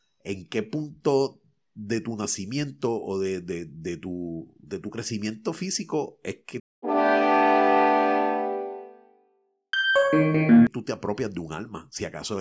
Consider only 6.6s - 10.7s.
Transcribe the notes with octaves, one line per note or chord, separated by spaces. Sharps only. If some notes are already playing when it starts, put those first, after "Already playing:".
A3 B3 D4 G4
G6
C#5
D#3
D#3
A#2